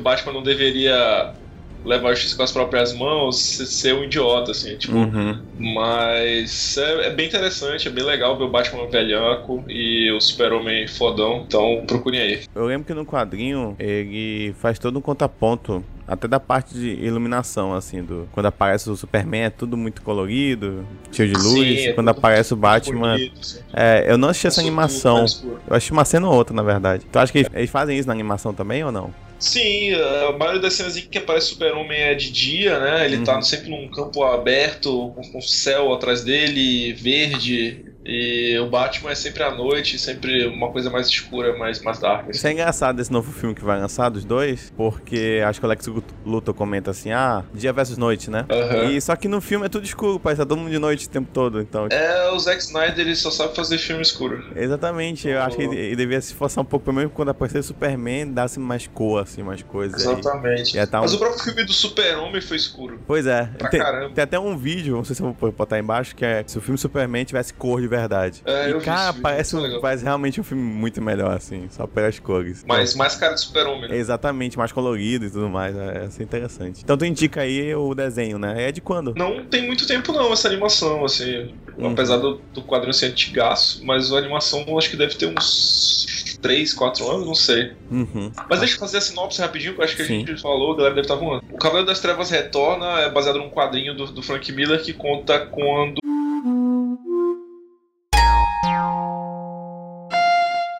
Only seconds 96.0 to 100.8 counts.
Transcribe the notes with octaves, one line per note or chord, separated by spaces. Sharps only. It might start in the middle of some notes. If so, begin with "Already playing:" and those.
D4
B3
F4
A#1 G#5 A#5
F3
F5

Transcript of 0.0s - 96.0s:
Batman não deveria levar a justiça com as próprias mãos ser, um idiota, assim, tipo. Uhum. Mas é, é bem interessante, é bem legal ver o Batman velhaco e o Super-Homem fodão. Então procurem aí. Eu lembro que no quadrinho ele faz todo um contraponto, até da parte de iluminação, assim, do quando aparece o Superman é tudo muito colorido, cheio de luz. Sim, é quando aparece o Batman. Bonito. É, eu não assisti essa animação. Eu acho uma cena ou outra, na verdade. Tu acha que eles- eles fazem isso na animação também ou não? Sim, a maioria das cenas em que aparece o Super-Homem é de dia, né? Ele Uhum. tá sempre num campo aberto, com, com céu atrás dele, verde. E o Batman é sempre à noite, sempre uma coisa mais escura, mais, mais dark. assim. Isso é engraçado desse novo filme que vai lançar dos dois, porque acho que o Lex Luthor comenta assim, ah, dia versus noite, né? Aham. E só que no filme é tudo escuro, que tá todo mundo de noite o tempo todo, então... É, o Zack Snyder ele só sabe fazer filme escuro. Exatamente, eu acho que ele, ele devia se esforçar um pouco, pelo menos quando aparecer o Superman, dar-se mais cor, assim, mais coisas aí. Exatamente. ia tá um- Mas o próprio filme do Super-Homem foi escuro. Pois é, Pra tem, caramba. tem até um vídeo, não sei se eu vou botar aí embaixo, que é se o filme Superman tivesse cor de verdade. É, e vi cara, vídeo, parece, um- parece realmente um filme muito melhor, assim, só pelas cores. Mas mais cara de Super-Homem. né? Exatamente, mais colorido e tudo mais, é, é interessante. Então tu indica aí o desenho, né? É de quando? Não tem muito tempo não essa animação, assim. Uhum. Apesar do, do quadrinho ser antigaço, mas a animação acho que deve ter uns 3, 4 anos, não sei. Uhum. Mas deixa eu fazer a sinopse rapidinho, que eu acho que Sim. a gente falou, a galera deve estar voando. O Cavaleiro das Trevas Retorna é baseado num quadrinho do, do Frank Miller que conta quando